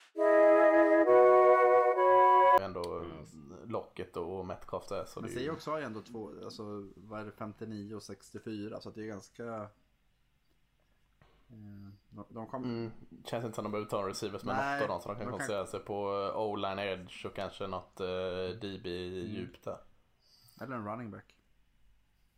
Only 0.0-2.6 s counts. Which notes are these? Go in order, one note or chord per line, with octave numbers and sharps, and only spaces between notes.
E4 G#4 D#5
F#4 B4 D#5 F#5
F#4 C#5 F#5 B5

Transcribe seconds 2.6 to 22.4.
ju ändå Locket och Metcalf där. Så men det är ju... Seahawks har ju ändå två, alltså vad är det, 59 och 64 så att det är ganska... eh, De, de kommer... Mm, känns inte som de behöver ta en receiver som är något av dem. Så de kan de kan- koncentrera sig på eh, O-line edge och kanske något uh, DB Mm. djupt där. Eller en running back.